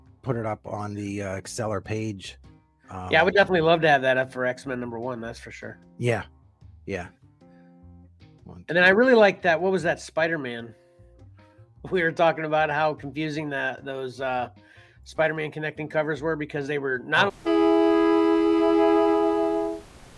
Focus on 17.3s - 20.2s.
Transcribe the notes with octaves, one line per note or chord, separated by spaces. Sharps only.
E4 G#4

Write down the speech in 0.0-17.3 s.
put it up on the uh, Xcellar page. Um, Yeah, I would definitely love to have that up for X Men number one. That's for sure. Yeah, yeah. One, And then I really like that. What was that Spider Man? We were talking about how confusing that those uh, Spider Man connecting covers were because they were not Oh.